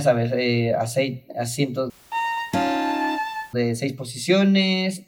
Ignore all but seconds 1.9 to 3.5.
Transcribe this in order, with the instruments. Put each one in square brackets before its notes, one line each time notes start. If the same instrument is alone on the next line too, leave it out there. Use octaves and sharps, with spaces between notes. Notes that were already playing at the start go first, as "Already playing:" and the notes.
[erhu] A#5
[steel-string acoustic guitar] C#4 D#4 F4 [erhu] A5